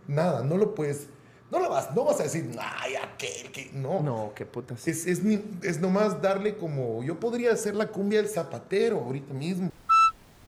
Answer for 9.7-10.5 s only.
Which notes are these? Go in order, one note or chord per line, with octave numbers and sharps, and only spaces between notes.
E6